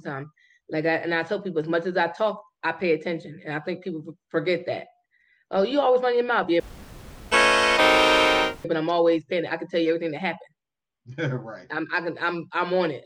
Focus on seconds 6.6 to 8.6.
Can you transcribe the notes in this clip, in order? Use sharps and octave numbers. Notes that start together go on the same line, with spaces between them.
A3 C#4 F4 B4 C#5 D#5
F#3 G3 C4 D#4 A4 A#4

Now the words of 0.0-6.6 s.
time. Like I and I tell people as much as I talk, I pay attention. And I think people forget that. Oh, you always run your mouth, yeah,